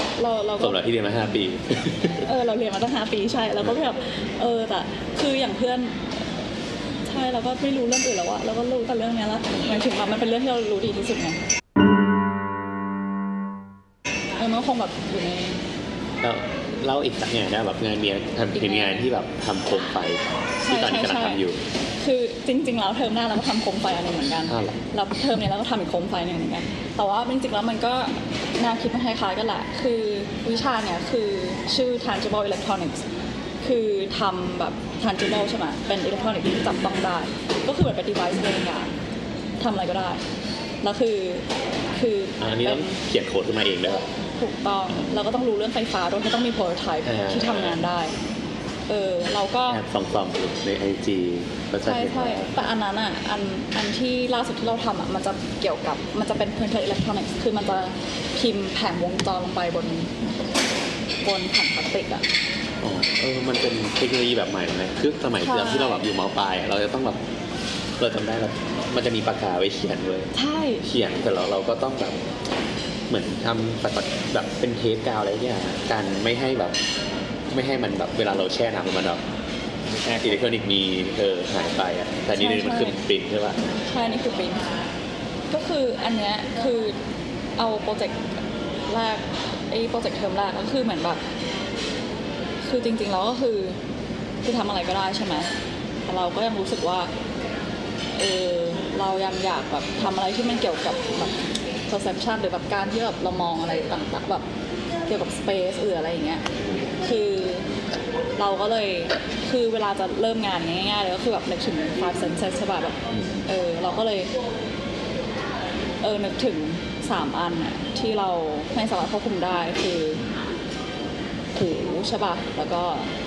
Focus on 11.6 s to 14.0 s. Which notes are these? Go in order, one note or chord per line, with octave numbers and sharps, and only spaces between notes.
G2 G#3 F#6 F7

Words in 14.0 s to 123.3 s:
เออมันก็คงแบบอยู่ในแล้วเล่าอีกสักงานได้แบบงานเนี้ยทำถึงงานที่แบบทำโคมไฟที่ตอนนี้กำลังทำอยู่คือจริงๆแล้วเทอมหน้าเราก็ทำโคมไฟอันหนึงเหมือนกันอ้าวเหรอแล้วเทอมนี้เราก็ทำอีกโคมไฟหนึ่งเหมือนกันแต่ว่าจริงๆแล้วมันก็แนวคิดมันคล้ายๆกันแหละ คือวิชาเนี่ยคือ ชื่อ tangible electronics คือทำแบบ tangible ใช่ไหมเป็นอิเล็กทรอนิกส์ที่จับต้องได้ ก็คือเหมือนเป็น device อะไรอย่าง ทำอะไรก็ได้แล้วคือคืออันนี้ต้องเขียนโค้ดขึ้นมาเองด้วยปะถูกต้อง เราก็ต้องรู้เรื่องไฟฟ้าด้วยที่ต้องมี prototype อ่า ที่ทำงานได้ เออเราก็ แอบส่องๆในไอจีก็จะใช่เห็นใช่ว่าแต่อันนั้นอะอัน อันที่ล่าสุดที่เราทำอะมันจะเกี่ยวกับมันจะเป็น printed electronics คือมันจะ พิมพ์แผงวงจรลงไปบนบนแผ่นพลาสติกอะอ๋อเออมันเป็นเทคโนโลยีแบบใหม่นะคือสมัยใช่ เดิมที่เราแบบอยู่มปลายอะเราจะต้องแบบเราจำได้แบบมันจะมีปากกาไว้เขียนเลย ใช่ เขียนแต่เราเราก็ต้องแบบเหมือนทำปากแบบเป็นเทปกาวอะไรอย่างการไม่ให้แบบไม่ให้มันแบบเวลาเราแช่น้ำมันแบบอิเล็กทรอนิกส์มีเออหายไปอะแต่นี่มันคือปริ้นใช่ป่ะใช่นี่คือปริ้นก็คืออันเนี้ยคือเอาโปรเจกต์แรกไอ้โปรเจกต์เทอมแรกก็คือเหมือนแบบคือจริงๆแล้วก็คือคือทำอะไรก็ได้ใช่ไหมแต่เราก็ยังรู้สึกว่าเออเรายังอยากแบบทำอะไรที่มันเกี่ยวกับแบบ perception หรือแบบการที่แบบเรามองอะไรต่างๆแบบ เกี่ยวกับ space หรืออะไรอย่างเงี้ย คือเราก็เลย คือเวลาจะเริ่มงานง่ายๆเลยก็คือแบบนึกถึง five senses ใช่ป่ะแบบ เออเราก็เลยเออนึกถึงสามอันน่ะที่เราไม่สามารถควบคุมได้คือหูใช่ป่ะแล้วก็